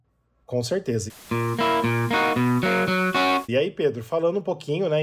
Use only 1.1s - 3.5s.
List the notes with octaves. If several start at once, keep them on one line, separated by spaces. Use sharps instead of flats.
A#2
A#3 E4
A#2
A#3 D#4 F#4
B2
F#3 A#3
F#3
C#4 F#4